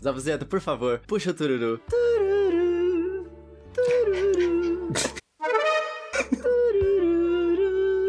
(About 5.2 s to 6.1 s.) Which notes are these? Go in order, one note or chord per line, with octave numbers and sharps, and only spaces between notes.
D#4
B4
A4
D5
D#5